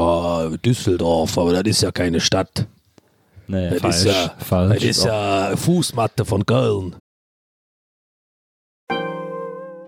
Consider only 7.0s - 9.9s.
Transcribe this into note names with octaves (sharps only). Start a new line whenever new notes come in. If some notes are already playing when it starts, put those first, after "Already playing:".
E3 F#3 D4 A#4 C5 G5 C6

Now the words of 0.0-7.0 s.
Ja, Düsseldorf, aber das ist ja keine Stadt. Nee, Das Falsch, ist ja, falsch. Das ist ja Fußmatte von Köln.